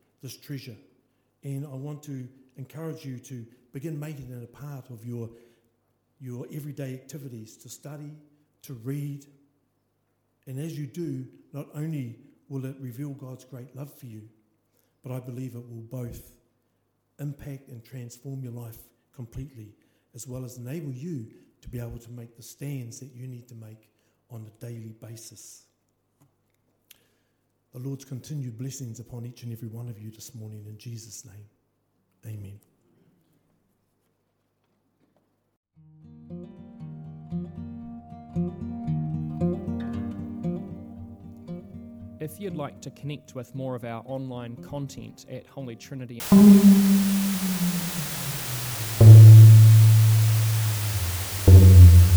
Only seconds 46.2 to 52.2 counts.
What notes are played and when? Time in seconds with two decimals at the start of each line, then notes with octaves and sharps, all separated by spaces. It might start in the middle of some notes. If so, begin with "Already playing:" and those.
46.32 G3
46.41 G#3
46.50 G3
47.35 F#3
47.56 F3
47.77 E3
47.97 D3
48.17 C3
48.45 B2
48.73 A2
49.01 A2
50.65 G#2
50.92 F2
51.20 G2
51.48 F#2
51.75 F2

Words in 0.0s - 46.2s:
this treasure. And I want to encourage you to begin making it a part of your, your everyday activities, to study, to read. And as you do, not only will it reveal God's great love for you, but I believe it will both impact and transform your life completely, as well as enable you to be able to make the stands that you need to make on a daily basis. The Lord's continued blessings upon each and every one of you this morning in Jesus' name. Amen. If you'd like to connect with more of our online content at Holy Trinity